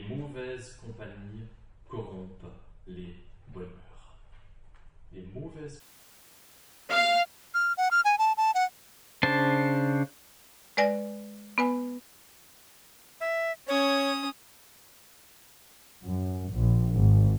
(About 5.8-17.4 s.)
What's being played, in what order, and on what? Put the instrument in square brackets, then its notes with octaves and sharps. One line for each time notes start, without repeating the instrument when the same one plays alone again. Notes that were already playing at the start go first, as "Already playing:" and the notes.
[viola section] F5
[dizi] F6
F#5
F6
G#5
A5
A5
F#5
[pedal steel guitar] C#3 D4 C5 A5
[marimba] G#3 B4 D5 G#5 A#6
B3 B4 G#5
[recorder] E5
[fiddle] C#4 D#6 [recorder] C#5
[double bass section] F#2
A#1
G#1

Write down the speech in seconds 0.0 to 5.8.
mauvaises compagnies corrompent les bonheurs. Les mauvaises